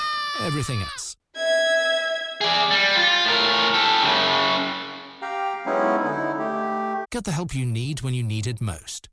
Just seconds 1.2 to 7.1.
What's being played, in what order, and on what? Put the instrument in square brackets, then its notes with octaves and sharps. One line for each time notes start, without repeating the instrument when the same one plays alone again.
[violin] E5 G#6
[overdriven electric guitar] G#4 D5
G3
F4
A2 A#4
G4 A4
F#2 C#3
[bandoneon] G4 F5 G5 A#5
F#3 G#3 B3 C#4 D#4 E4
D3 D#4 E4
A3 G4